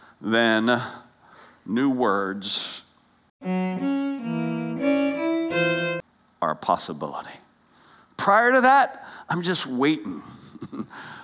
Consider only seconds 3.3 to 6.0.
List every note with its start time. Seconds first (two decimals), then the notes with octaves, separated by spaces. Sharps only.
3.43 F#3
3.80 C#4
4.22 E3 A#3
4.79 C#4 D5
5.17 E4
5.51 E3 F4 C5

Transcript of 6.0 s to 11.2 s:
are a possibility. Prior to that, I'm just waiting